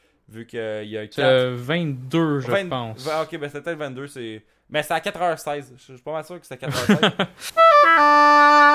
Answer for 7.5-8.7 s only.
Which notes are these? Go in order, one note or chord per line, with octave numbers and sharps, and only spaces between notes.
E5
D5
E4
D4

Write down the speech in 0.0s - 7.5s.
Vu qu'il y a un 4. C'est euh, 22, je 20 pense. ok, ben c'était peut-être 22. C'est... Mais c'est à 4h16. Je suis pas mal sûr que c'était 4h16.